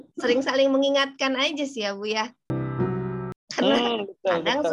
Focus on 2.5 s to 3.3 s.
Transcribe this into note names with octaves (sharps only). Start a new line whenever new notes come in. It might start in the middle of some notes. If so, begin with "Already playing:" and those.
Already playing: C2 C3 E3 D4
C2 C3 F#3